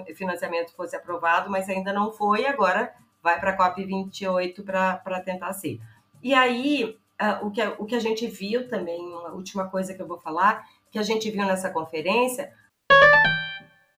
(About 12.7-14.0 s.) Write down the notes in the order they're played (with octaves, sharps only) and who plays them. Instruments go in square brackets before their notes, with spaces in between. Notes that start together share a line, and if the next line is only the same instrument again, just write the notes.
[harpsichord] C#5
D5
A5
G5